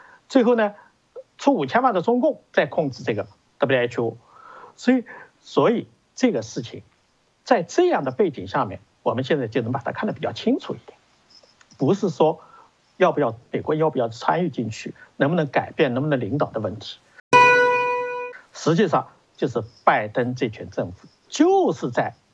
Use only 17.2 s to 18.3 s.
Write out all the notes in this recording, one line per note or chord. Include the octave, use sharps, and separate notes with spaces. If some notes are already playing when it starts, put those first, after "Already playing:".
B4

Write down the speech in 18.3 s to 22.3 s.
实际上就是拜登这群政府就是在。